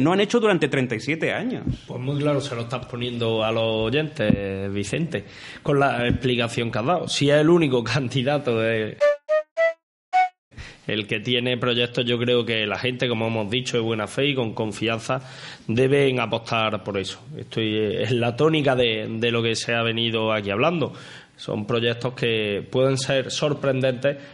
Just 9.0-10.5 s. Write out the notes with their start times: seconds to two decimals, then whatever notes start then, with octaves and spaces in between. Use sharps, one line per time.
9.01 D5
9.29 D#5
9.57 E5
10.13 F#5